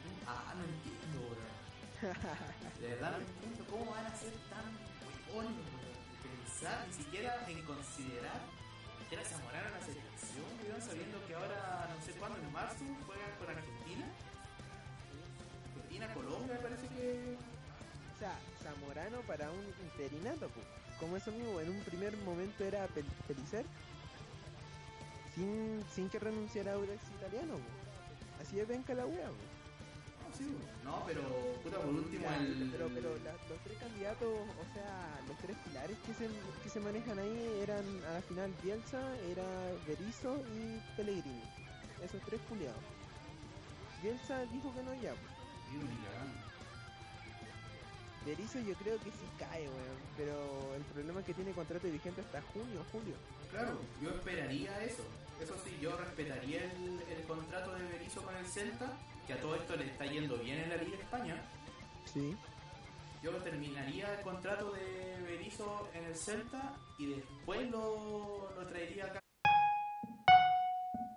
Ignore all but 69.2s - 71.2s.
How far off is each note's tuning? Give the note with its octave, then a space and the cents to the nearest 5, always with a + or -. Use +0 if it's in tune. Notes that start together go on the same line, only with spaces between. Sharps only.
G#5 -5
F#5 -10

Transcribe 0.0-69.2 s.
Ah, no entiendo, weón. De verdad no entiendo cómo van a ser tan weón. Pensar, ni siquiera en considerar que era Zamorano en la selección, weón, sabiendo que ahora, no sé cuándo, en marzo, juegan con Argentina. Argentina, Colombia, me parece que. O sea, Zamorano para un interinato, pues. Como eso mismo, en un primer momento era Pel Pelicer. Sin, sin que renunciara a Audax Italiano, pues. Así es venga la wea. No, sí. No, pero, puta, por último, el. Pero, pero la- los tres candidatos, o sea, los tres pilares que se, que se manejan ahí eran a la final Bielsa, era Berizzo y Pellegrini. Esos tres culiados. Bielsa dijo que no ya. Berizzo yo creo que sí cae, weón. Pero el problema es que tiene contrato vigente hasta junio, julio. Claro, yo esperaría eso. Eso sí, yo respetaría el, el contrato de Berizzo con el Celta, que a todo esto le está yendo bien en la Liga España. Sí. Yo terminaría el contrato de Berizzo en el Celta y después lo, lo traería acá